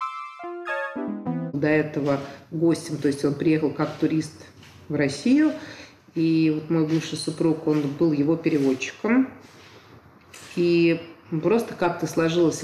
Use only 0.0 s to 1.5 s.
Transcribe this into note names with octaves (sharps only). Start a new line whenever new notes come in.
C6 D6 E6
F4 F5
C#5 D#5 A5 D#6 F6 G#6
B3 D4 E4 G4
G#3
E3 B3 C4